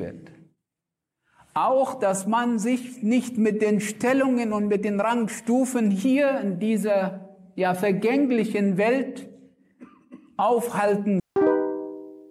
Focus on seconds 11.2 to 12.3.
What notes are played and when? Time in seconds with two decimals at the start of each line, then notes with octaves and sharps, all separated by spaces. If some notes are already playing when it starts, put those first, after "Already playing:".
11.36 G4
11.41 D#4
11.46 B4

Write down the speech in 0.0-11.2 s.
wird. Auch, dass man sich nicht mit den Stellungen und mit den Rangstufen hier in dieser ja vergänglichen Welt aufhalten